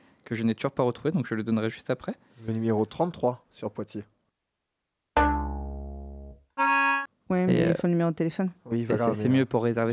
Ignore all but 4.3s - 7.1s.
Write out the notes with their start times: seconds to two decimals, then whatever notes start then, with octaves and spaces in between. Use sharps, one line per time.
5.17 C#2 D4
6.58 C#4 A#5